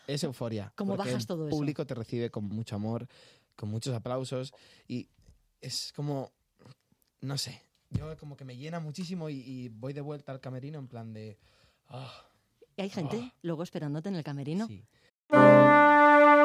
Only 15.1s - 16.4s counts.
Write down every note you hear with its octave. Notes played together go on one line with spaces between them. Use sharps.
C3 G#3 C4 D4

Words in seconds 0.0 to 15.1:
Es euforia. ¿Cómo bajas todo el eso? público te recibe con mucho amor, con muchos aplausos y es como, no sé, yo como que me llena muchísimo y, y voy de vuelta al camerino en plan de... ah, ¿Y hay gente luego esperándote en el camerino? Sí.